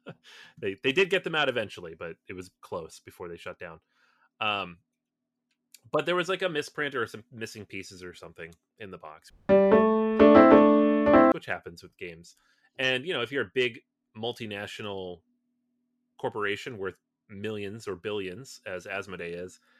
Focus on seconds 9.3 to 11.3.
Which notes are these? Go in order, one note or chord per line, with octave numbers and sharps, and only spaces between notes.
G3
A3
A3 D4
C4 E4
A3 D4
D4
C4 E4